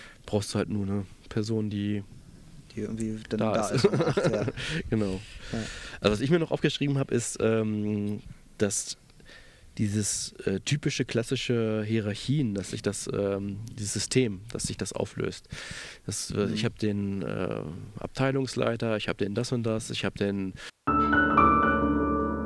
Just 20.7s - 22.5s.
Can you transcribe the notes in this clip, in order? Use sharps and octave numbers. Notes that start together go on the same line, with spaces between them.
D2 E6
D3
F#6
A3
E6
D6
D2
D2 F#6
D2
A3
A3